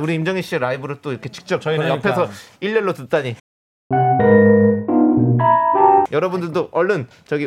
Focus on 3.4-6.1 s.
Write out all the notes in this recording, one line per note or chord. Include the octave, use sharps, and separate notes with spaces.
C3 F#5
G#2 G#3 A#4 B4 A#6
B3 D4 D#4 F4
B2 A#3
E5 A#5 B5 G#6
D4 F#4 G4 G5 A5 A#5